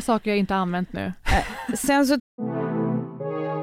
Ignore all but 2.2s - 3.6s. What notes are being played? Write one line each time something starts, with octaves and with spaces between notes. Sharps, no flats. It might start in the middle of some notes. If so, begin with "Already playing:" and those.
C3 E3 A3 B3
D#3 G#4 C#5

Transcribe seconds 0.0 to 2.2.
saker jag inte har använt nu. Eh, sen, så